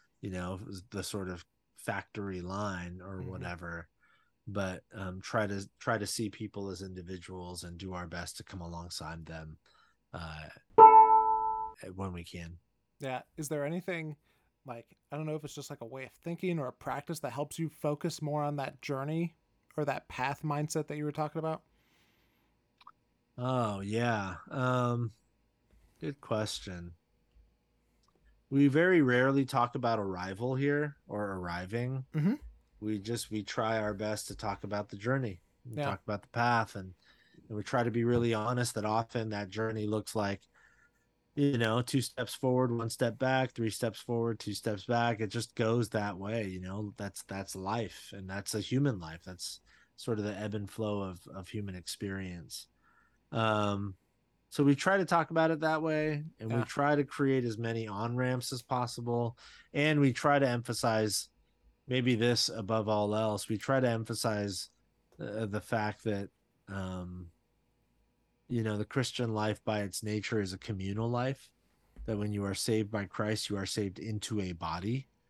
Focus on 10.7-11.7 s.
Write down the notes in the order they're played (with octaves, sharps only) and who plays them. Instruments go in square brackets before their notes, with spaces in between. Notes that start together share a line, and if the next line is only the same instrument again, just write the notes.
[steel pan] A4 [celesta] A5 B5 E6